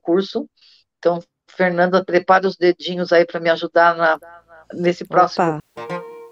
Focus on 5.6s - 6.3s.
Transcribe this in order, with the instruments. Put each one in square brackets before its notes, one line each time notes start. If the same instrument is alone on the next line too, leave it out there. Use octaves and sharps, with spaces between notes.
[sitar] A#2 [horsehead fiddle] A#4
[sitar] F3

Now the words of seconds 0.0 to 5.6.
curso. Então, Fernanda, prepare os dedinhos aí para me ajudar na, nesse próximo Opa.